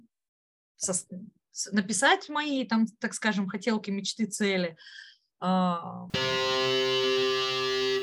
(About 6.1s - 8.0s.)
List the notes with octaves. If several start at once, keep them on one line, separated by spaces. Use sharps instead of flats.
G4 C5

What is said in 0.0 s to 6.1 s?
со, написать мои, там, так скажем, хотелки, мечты, цели, э,